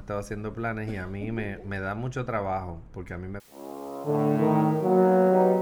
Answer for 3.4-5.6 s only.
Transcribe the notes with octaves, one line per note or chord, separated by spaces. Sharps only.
C#2
A2 D3
D#3
F#3 A#3 B3
G3 D#4 B4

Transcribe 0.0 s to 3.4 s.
estaba haciendo planes y a mí me, me da mucho trabajo porque a mí me